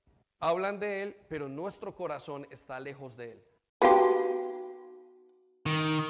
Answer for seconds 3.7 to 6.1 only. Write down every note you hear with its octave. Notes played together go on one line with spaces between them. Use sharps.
B3 D#4 F#4 G4 F5
D#3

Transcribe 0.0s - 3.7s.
hablan de Él, pero nuestro corazón está lejos de Él.